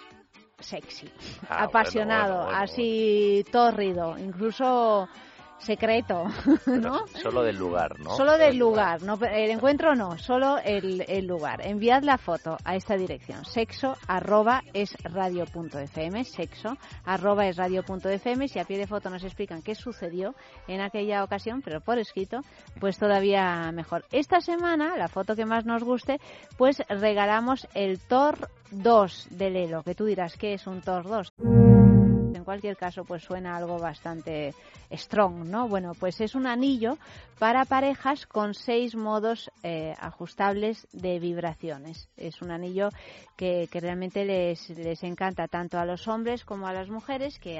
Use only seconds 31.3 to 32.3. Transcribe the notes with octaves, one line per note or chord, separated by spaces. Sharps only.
B1 A#2 G3 A#3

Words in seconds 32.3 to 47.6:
En cualquier caso, pues suena algo bastante strong, ¿no? Bueno, pues es un anillo para parejas con seis modos eh, ajustables de vibraciones. Es un anillo que, que realmente les, les encanta tanto a los hombres como a las mujeres, que